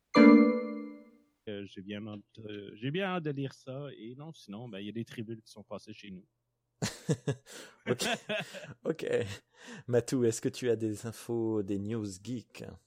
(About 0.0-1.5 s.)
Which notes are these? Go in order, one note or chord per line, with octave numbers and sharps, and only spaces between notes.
A3 A#3 D4 B4 D6 C7